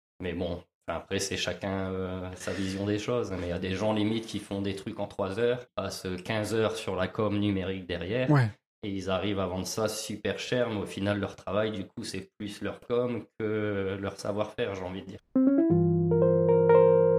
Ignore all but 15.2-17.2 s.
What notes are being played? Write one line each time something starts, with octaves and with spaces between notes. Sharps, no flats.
C4
C#4
E4
G2 E3 F4
A#4
C5
A#4
A#4
C5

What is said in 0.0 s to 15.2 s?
Mais bon, après, c'est chacun sa vision des choses. Mais il y a des gens limite qui font des trucs en trois heures, passent 15 heures sur la com numérique derrière. Ouais et ils arrivent à vendre ça super cher, mais au final, leur travail, du coup, c'est plus leur com que leur savoir-faire, j'ai envie de dire.